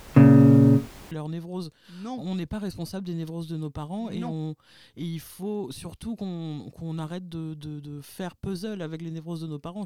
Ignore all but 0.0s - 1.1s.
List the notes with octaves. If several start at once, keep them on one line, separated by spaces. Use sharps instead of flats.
A#2 C#3